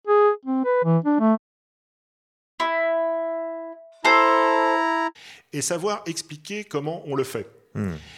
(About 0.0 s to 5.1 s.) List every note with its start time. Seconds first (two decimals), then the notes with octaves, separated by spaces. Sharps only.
0.07 G#4
0.45 C4
0.65 B4
0.84 E3
1.05 D4
1.20 A3
2.60 E4
4.05 E4 A4 C5 A#5